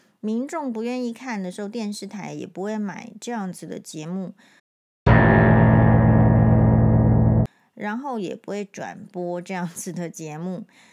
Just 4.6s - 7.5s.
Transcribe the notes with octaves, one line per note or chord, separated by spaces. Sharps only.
D#1 A1 G2